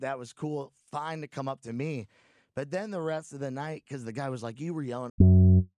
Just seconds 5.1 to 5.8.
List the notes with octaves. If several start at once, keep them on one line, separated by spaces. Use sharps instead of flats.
F#2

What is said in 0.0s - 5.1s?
that was cool, fine to come up to me? But then the rest of the night, because the guy was like, you were yelling